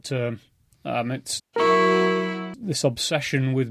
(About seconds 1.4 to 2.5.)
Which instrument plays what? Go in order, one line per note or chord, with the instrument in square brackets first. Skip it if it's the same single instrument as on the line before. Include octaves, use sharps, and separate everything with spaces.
[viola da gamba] F#3 E4 F#4 [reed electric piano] A#4 C#6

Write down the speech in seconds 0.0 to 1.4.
term. Um, it's